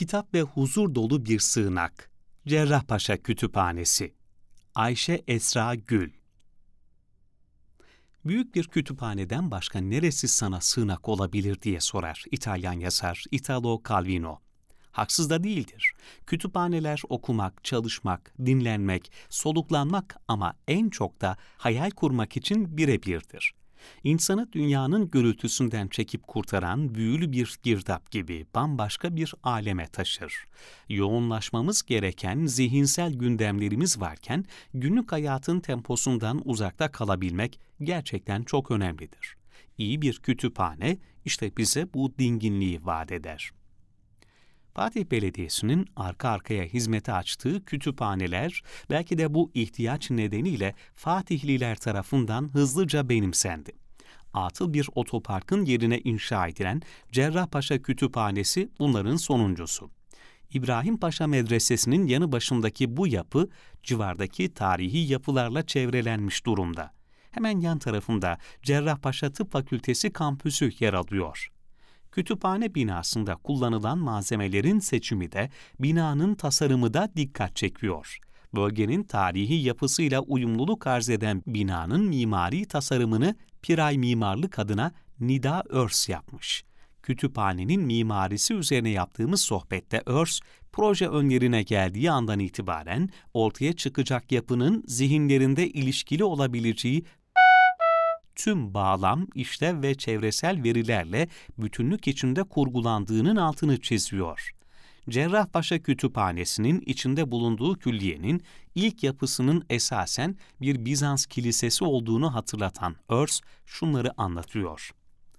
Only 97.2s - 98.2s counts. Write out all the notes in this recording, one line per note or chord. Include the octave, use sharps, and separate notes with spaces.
F#5
E5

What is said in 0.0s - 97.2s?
Kitap ve huzur dolu bir sığınak. Cerrahpaşa Kütüphanesi. Ayşe Esra Gül. Büyük bir kütüphaneden başka neresi sana sığınak olabilir diye sorar İtalyan yazar Italo Calvino. Haksız da değildir. Kütüphaneler okumak, çalışmak, dinlenmek, soluklanmak ama en çok da hayal kurmak için birebirdir. İnsanı dünyanın gürültüsünden çekip kurtaran büyülü bir girdap gibi bambaşka bir aleme taşır. Yoğunlaşmamız gereken zihinsel gündemlerimiz varken günlük hayatın temposundan uzakta kalabilmek gerçekten çok önemlidir. İyi bir kütüphane işte bize bu dinginliği vaat eder. Fatih Belediyesi'nin arka arkaya hizmete açtığı kütüphaneler belki de bu ihtiyaç nedeniyle Fatihliler tarafından hızlıca benimsendi. Atıl bir otoparkın yerine inşa edilen Cerrahpaşa Kütüphanesi bunların sonuncusu. İbrahim Paşa Medresesi'nin yanı başındaki bu yapı civardaki tarihi yapılarla çevrelenmiş durumda. Hemen yan tarafında Cerrahpaşa Tıp Fakültesi kampüsü yer alıyor. Kütüphane binasında kullanılan malzemelerin seçimi de binanın tasarımı da dikkat çekiyor. Bölgenin tarihi yapısıyla uyumluluk arz eden binanın mimari tasarımını Piray Mimarlık adına Nida Örs yapmış. Kütüphanenin mimarisi üzerine yaptığımız sohbette Örs, proje önlerine geldiği andan itibaren ortaya çıkacak yapının zihinlerinde ilişkili olabileceği